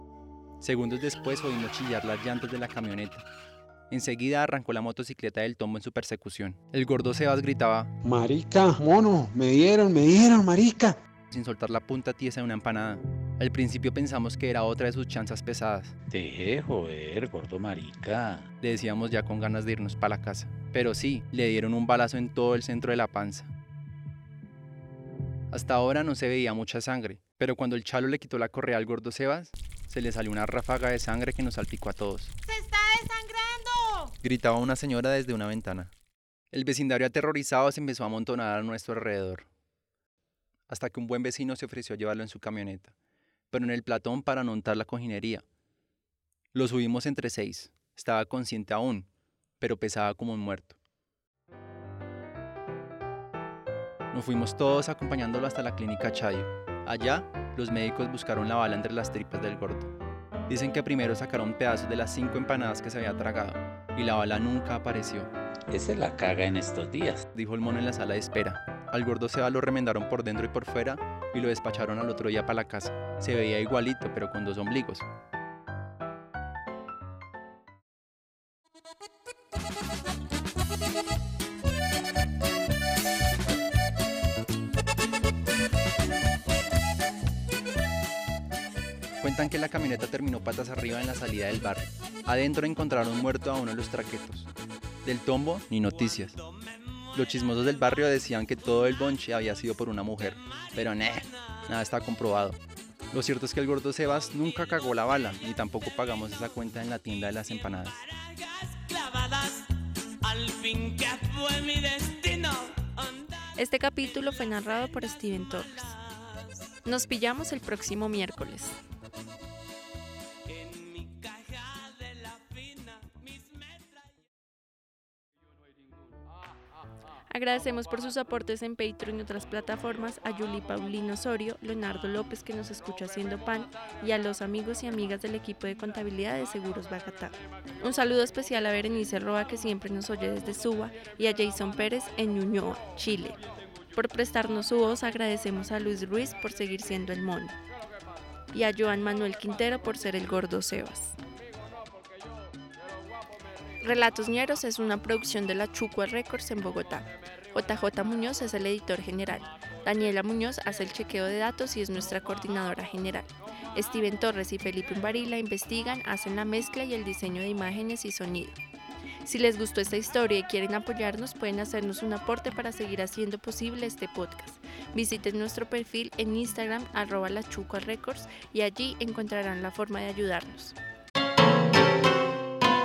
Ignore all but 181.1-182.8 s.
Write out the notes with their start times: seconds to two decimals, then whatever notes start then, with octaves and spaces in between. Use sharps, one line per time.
181.15 C#4 F5
181.37 C#3 E3 A3 A#3 C4 C#4
181.73 C3 C#4 G4 A4 A#4
182.04 C4 F#4 C5
182.61 B3 F4